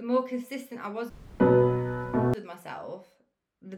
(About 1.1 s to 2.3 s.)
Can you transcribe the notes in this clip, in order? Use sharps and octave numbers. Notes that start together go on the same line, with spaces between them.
B2 F#3 B3 B4
B2 A3